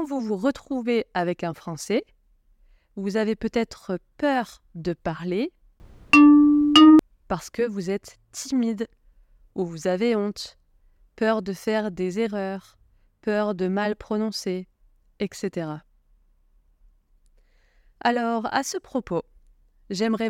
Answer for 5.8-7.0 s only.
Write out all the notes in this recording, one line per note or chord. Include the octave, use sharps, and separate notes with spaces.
D4
D#4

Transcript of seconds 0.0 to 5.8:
vous vous retrouvez avec un Français, vous avez peut-être peur de parler